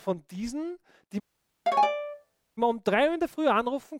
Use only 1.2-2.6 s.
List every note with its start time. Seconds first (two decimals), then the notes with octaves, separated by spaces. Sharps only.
1.66 F5
1.72 C#5
1.77 G#5
1.83 D5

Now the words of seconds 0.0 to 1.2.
von diesen, die